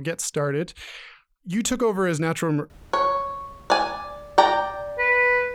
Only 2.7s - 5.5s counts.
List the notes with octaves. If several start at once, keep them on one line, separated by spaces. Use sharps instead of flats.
C#5
D5 G#5
D5 G5 A#5
B4